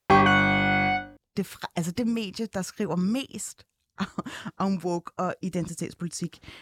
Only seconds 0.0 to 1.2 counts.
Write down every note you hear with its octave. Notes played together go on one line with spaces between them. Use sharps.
G1 G4 C#6
F#5